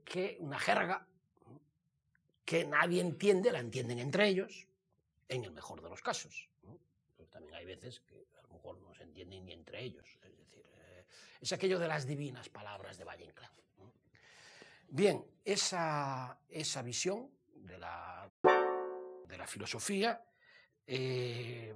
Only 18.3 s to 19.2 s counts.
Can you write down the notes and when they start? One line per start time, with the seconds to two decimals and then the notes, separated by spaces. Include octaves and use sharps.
18.44 F#4 A4 C5 D5 A#5 D6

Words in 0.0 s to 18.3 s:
que, una jerga, que nadie entiende, la entienden entre ellos, en el mejor de los casos también hay veces que a lo mejor no se entienden ni entre ellos. Es decir, eh, es aquello de las divinas palabras de Valle Inclán. Bien, esa, esa visión de la,